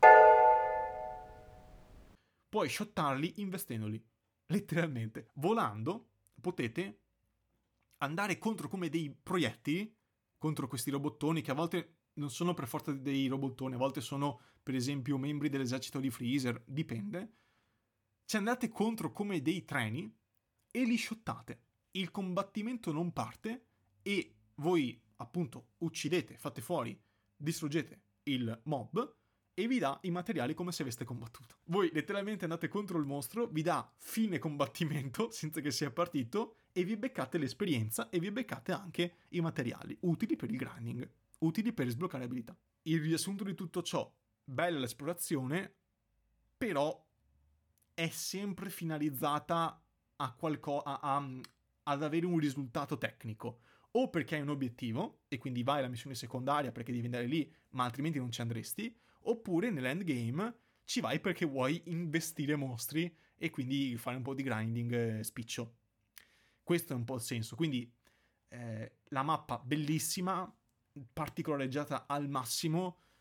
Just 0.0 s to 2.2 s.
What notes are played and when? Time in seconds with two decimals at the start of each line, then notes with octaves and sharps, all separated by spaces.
0.03 A4 B4 C5 D#5 F#5 A5